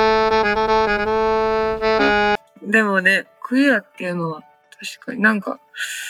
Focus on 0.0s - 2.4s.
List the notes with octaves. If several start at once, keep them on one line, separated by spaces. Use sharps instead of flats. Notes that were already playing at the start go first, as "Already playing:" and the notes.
Already playing: A3
A3
G#3
A3
A3
G#3
G#3
A3
A3
C#3 G#3